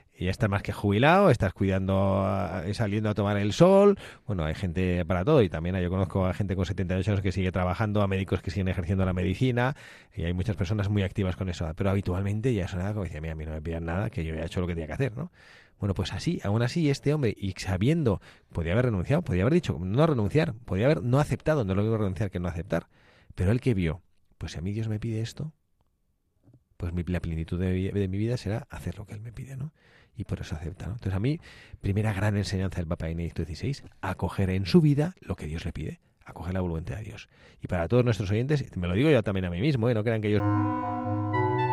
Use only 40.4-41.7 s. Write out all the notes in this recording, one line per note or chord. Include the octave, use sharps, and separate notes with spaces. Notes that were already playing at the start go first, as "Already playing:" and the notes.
Already playing: G#2
B3
G#2
G#2
B2 B5
A5